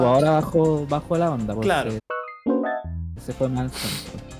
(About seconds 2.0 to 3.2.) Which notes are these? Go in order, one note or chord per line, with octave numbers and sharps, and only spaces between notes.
B4 D#5 C#6 E6 F#6
D#6 C7
A#3 C#4 D4 F#4 B4 C5
D#5 E5 F#5 A5 G#6 A6
E2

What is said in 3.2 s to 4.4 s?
se fue mal.